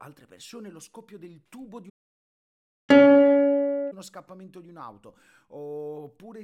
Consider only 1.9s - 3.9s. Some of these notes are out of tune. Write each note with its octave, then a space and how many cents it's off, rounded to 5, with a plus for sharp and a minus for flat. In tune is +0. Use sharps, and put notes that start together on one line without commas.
C#4 +30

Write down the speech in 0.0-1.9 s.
altre persone lo scoppio del tubo di